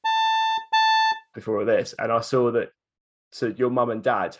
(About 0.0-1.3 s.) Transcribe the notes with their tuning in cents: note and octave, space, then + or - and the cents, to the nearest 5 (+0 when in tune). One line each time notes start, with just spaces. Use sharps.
A5 +15
A5 +5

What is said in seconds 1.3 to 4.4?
before this, and I saw that so your mum and dad